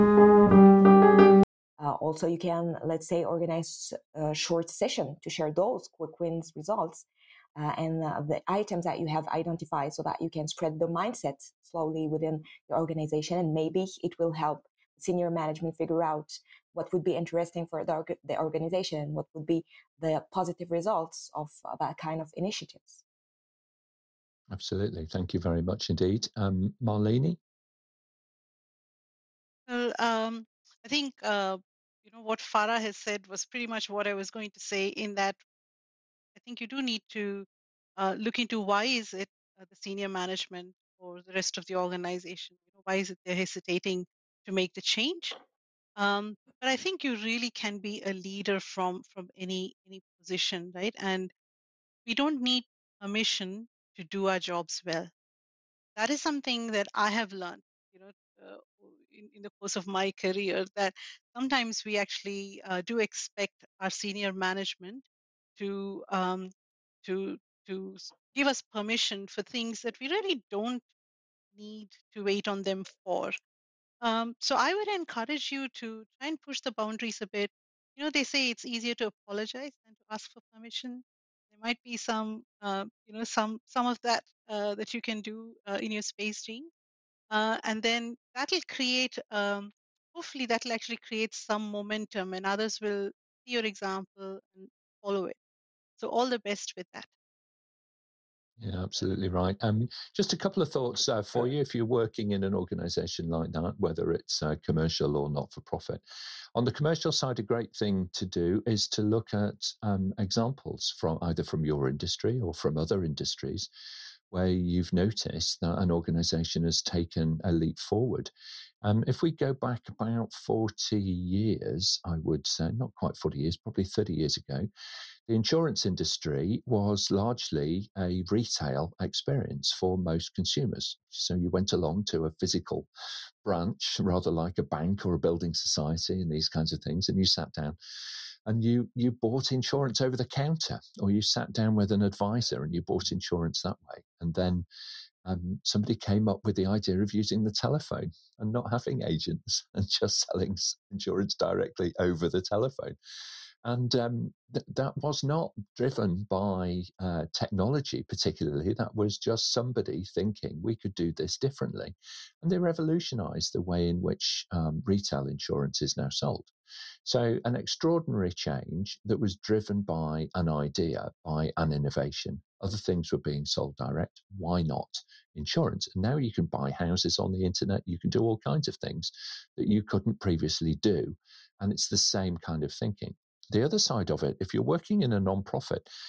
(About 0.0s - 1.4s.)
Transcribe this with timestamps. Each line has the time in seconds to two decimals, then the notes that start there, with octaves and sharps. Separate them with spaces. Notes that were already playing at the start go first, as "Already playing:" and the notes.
Already playing: G#3 G#4
0.17 G#4
0.50 G3 G4
0.85 G3 G4
1.02 G#4
1.19 G4